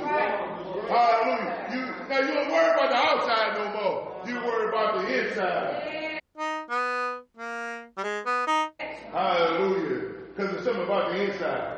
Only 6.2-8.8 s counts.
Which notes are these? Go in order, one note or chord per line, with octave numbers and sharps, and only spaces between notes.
D#4
B3
A#3
G3
G#3
B3
D#4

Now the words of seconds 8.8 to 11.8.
Hallelujah. Because it's something about the inside.